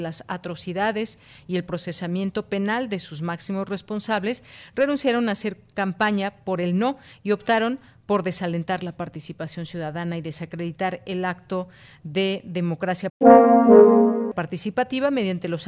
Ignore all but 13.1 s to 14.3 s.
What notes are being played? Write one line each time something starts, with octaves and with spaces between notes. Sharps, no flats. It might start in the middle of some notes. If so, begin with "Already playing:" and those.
A#3 C4
G#3 A#3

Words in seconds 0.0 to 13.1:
las atrocidades y el procesamiento penal de sus máximos responsables renunciaron a hacer campaña por el no y optaron por desalentar la participación ciudadana y desacreditar el acto de democracia